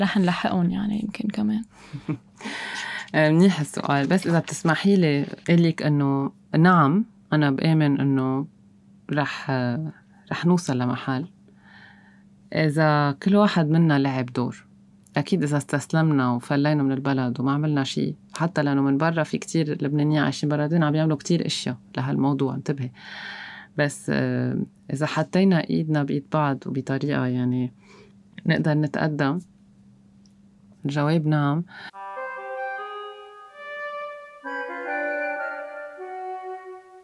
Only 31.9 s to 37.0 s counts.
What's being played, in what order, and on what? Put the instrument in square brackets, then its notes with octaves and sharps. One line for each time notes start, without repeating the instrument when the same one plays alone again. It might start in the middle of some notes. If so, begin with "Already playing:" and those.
[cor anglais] G3
C5
G4
G5
G#4
[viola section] D5
[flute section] C#4 B4 B5 G6
F4 B4
D4 C#5 G5 F#6
C#5 D#5 A5 F6
D5
F#4